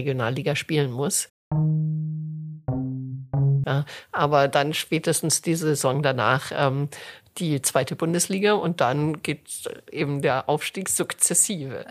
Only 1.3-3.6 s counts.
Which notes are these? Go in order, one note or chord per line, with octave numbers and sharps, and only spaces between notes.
D#3
C3
C#3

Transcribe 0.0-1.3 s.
Regionalliga spielen muss.